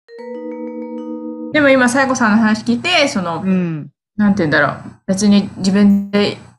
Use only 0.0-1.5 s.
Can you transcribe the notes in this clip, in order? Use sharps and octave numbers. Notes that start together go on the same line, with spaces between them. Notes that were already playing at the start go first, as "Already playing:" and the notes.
A#4
A#3 B4
D#4
A#3
A#3
A#3
D#4